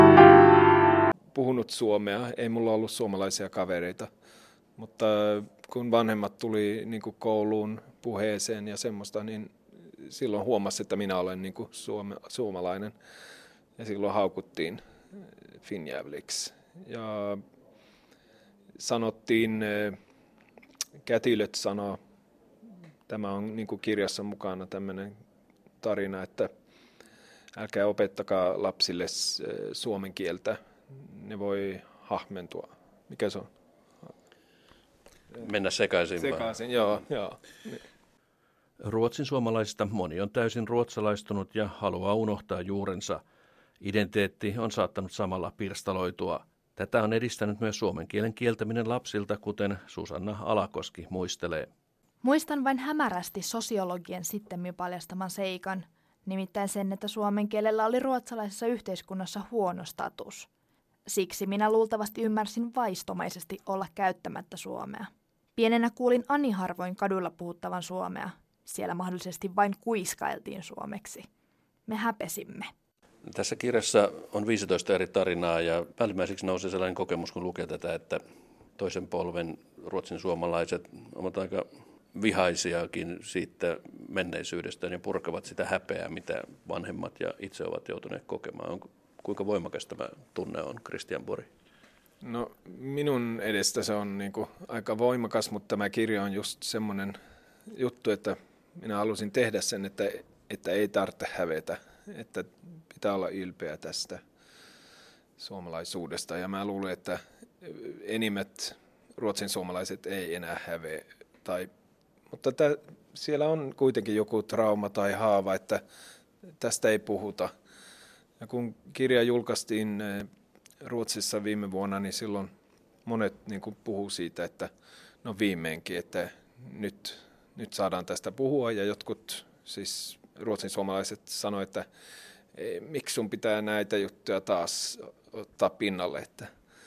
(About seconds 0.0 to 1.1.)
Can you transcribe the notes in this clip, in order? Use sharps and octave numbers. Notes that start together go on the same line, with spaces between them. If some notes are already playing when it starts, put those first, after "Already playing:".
Already playing: G2 D3 E4 F#4 G4
F4 G4